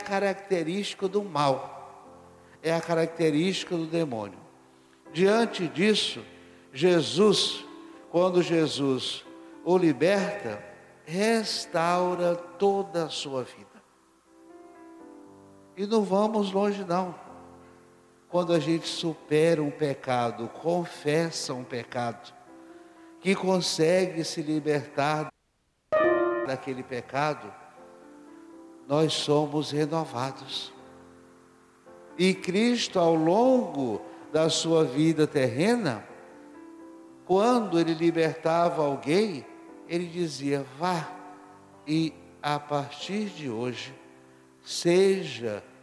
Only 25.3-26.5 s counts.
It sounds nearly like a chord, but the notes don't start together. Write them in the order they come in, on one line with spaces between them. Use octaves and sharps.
D#5 D5 E4 F4